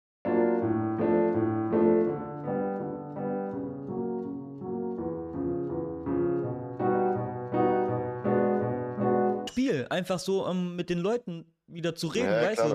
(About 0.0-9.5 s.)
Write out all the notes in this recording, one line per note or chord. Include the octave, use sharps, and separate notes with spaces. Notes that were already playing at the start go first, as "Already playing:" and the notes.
F#3 A#3 D4 F4
A2
F3 A3 D4
A2
F3 A3 D4
D3
G3 B3
D3
G3 B3
C#3
F#3 A#3
C#3
F#3
A#3
E2
C#3 F3
E2
C#3 F3
B2
G3 B3 D#4 F#4
B2
G3 B3 D#4 F#4
B2
G#3 B3 D4 F#4
B2
G#3 B3 D4 F#4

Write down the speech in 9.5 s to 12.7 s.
Spiel. Einfach so, um mit den Leuten wieder zu reden, ja, weißt klar, du?